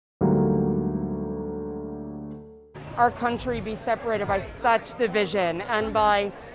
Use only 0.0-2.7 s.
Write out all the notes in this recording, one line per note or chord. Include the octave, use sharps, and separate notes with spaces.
D2 G#2 D3 F#3 G3 A#3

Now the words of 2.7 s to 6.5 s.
our country be separated by such division and by